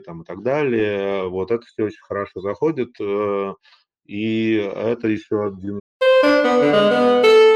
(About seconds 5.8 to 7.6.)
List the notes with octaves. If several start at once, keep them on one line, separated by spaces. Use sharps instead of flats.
C5
D4
B3
D3
G#3
B3
A4